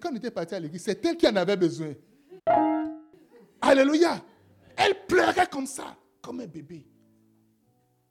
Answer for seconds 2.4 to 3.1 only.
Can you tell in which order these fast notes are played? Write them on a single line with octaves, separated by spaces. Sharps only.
E5 F5 G#5 D#4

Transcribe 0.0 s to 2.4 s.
quand on était parti à l'église, c'est elle qui en avait besoin.